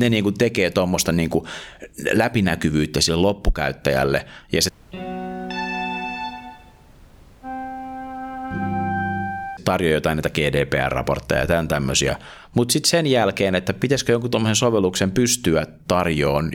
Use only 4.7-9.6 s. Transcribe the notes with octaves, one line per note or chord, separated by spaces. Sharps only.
F#3 B3 F#5
A5
C4
G2 E3 F3 G5